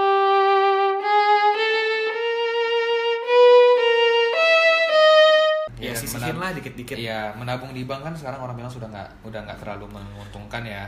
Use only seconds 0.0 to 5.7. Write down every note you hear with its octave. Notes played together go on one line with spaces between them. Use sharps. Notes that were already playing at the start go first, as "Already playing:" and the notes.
Already playing: G4
G#4
A4
A#4
B4
A#4
E5
D#5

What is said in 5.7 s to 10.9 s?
ya dan sisihin lah dikit-dikit Iya, menabung di bank kan sekarang orang bilang sudah nggak udah nggak terlalu menguntungkan ya.